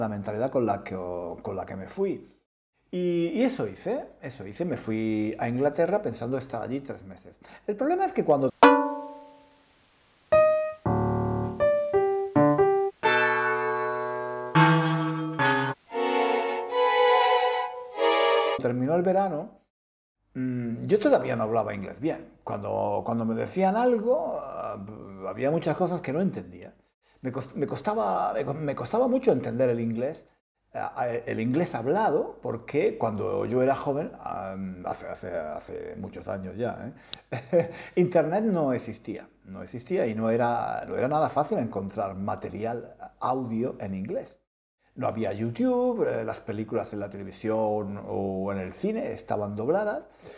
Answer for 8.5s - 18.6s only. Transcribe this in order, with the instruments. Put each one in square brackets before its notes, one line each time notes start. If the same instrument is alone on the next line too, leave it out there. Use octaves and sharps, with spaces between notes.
[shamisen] C#4 D4 B4
[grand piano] D#5
D1
D5
G4
D3
G4
[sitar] B2 A4
D#3
C3
[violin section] B3 C#4 F#4 A4 A#4 F5
A4 B4 C5 F#5 G#5 B5
E4 G#4 A#4 C#5 D5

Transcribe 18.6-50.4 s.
terminó el verano, mm, yo todavía no hablaba inglés bien. Cuando, cuando me decían algo, ah, había muchas cosas que no entendía me, costaba, me costaba mucho entender el inglés, eh, el inglés hablado, porque cuando yo era joven, hace, hace, muchos años ya, ¿eh? Internet no existía, no existía y no era, no era nada fácil encontrar material audio en inglés. No había YouTube, eh, las películas en la televisión o en el cine estaban dobladas.